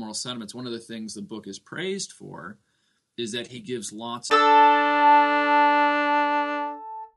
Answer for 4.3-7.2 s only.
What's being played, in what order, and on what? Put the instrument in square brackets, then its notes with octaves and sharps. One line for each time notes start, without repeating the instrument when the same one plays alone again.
[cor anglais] D4 [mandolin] A4 E6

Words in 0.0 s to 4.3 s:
Moral Sentiments, one of the things the book is praised for is that he gives lots